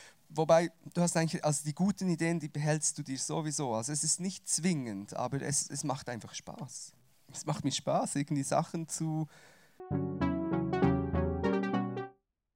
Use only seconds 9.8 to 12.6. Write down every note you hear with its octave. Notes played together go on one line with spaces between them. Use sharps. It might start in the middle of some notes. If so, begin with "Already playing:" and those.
Already playing: F#4
G2 D3 F#3 C#4
E2 C#3 F#3 C#4 E4
E2 C#3 F#3 C#4
F#4
E2 C#3 F#3 C#4 G4
E2 C#3 F#3 C#4
B2 G3 C#4 A#4
G4
G4
B2 G3 C#4 F#4
G4